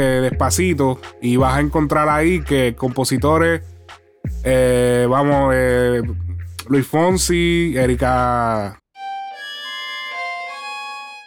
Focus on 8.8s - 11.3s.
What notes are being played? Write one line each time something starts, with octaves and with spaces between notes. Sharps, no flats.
G5
D5 G#6
C6
C5 F5
C#5 G#5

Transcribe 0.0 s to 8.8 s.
despacito, y vas a encontrar ahí que compositores, eh, vamos, eh, Luis Fonsi, Erika,